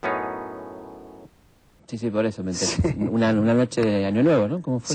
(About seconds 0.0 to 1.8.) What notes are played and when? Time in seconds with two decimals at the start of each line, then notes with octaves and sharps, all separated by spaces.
0.03 F#2 A2 B3 C#4 D#4